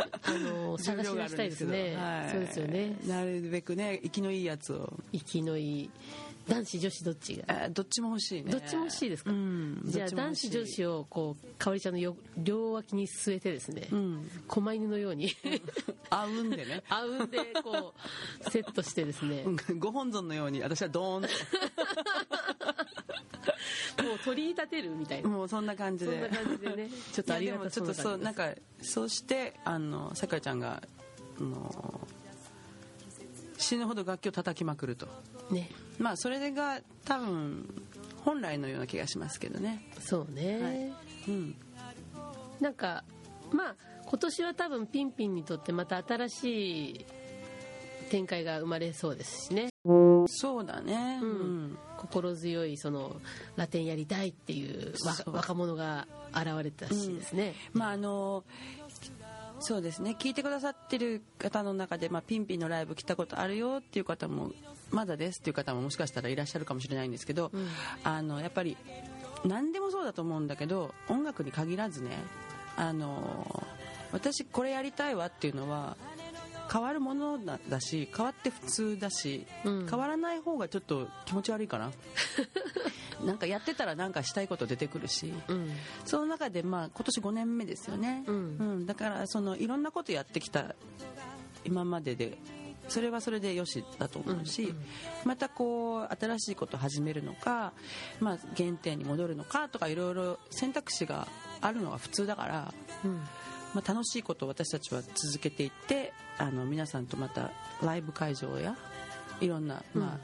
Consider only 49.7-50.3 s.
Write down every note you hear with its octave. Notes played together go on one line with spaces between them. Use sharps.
F3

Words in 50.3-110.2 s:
そうだね。ううん。ん心強いそのラテンやりたいっていう若者が現れたしですね、まああのそうですね。聞いてくださってる方の中で、まあ、ピンピンのライブ来たことあるよっていう方もまだですっていう方ももしかしたらいらっしゃるかもしれないんですけど、うん。あのやっぱり何でもそうだと思うんだけど音楽に限らずねあの私これやりたいわっていうのは変わるものだだし変わって普通だし、うん。変わらない方がちょっと気持ち悪いかななんかやってたらなんかしたいこと出てくるし、うん。その中でまあ今年5年目ですよね、うん。だからそのいろんなことやってきた今まででそれはそれでよしだと思うし、うんうんまたこう新しいことを始めるのか、まあ、原点に戻るのかとかいろいろ選択肢があるのが普通だから、うん。まあ、楽しいことを私たちは続けていってあの皆さんとまたライブ会場やいろんな、まあうん。